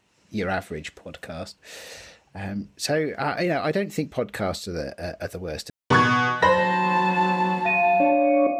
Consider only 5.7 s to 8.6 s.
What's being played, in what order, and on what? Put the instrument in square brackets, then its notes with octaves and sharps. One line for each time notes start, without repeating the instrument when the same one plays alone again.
[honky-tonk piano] B2 C#6 G#6
[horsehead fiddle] F#3 A5 [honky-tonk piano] C5 B5 A#6
[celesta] F5 D#7
[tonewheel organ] D4 C#5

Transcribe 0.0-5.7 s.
your average podcast. Um, so uh, you know, I don't think podcasts are the uh, are the worst